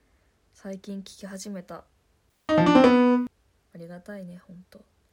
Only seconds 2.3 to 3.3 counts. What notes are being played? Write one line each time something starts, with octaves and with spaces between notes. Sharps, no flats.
D#4
F3
D4
C4
B3